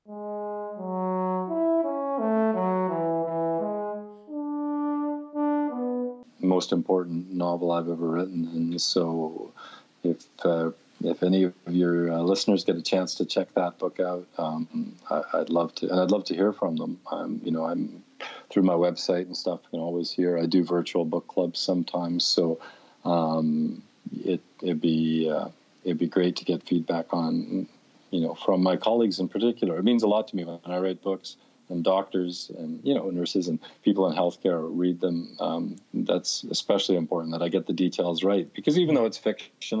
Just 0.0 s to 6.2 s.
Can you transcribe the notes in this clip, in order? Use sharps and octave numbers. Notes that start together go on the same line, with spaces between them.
G#3
F#3
E4
C#4
A3
F#3
E3
E3
G#3
D4
D4
B3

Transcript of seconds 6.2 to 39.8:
most important novel I've ever written, and so if uh, if any of your uh, listeners get a chance to check that book out, um, I, I'd love to, and I'd love to hear from them. I'm, you know, I'm through my website and stuff. You can always hear. I do virtual book clubs sometimes, so um, it it'd be uh, it'd be great to get feedback on, you know, from my colleagues in particular. It means a lot to me when I write books and doctors and you know nurses and people in healthcare read them. Um, that's especially important that I get the details right because even though it's fiction